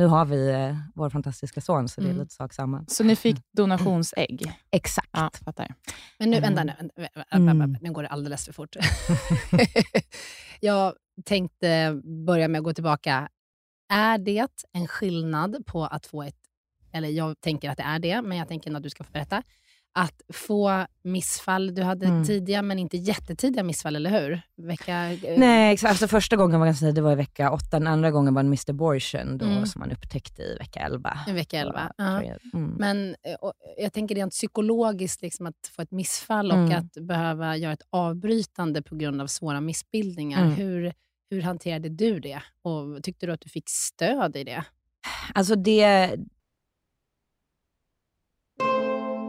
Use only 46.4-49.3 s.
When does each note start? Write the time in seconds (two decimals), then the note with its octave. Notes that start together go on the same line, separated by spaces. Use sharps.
48.60 A3 C4 C5